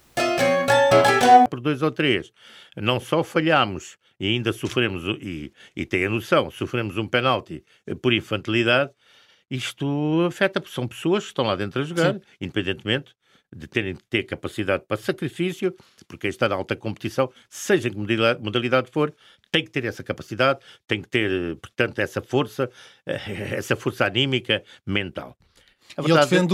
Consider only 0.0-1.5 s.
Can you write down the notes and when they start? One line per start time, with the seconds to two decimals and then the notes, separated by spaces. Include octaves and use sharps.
0.17 F4 D#5 E5
0.38 F3 C4 C#5
0.68 C#4 G#5 A5
0.91 F#3 G#3 C#4 E4
1.04 G4 A4 G#5
1.21 B3 F#4 B4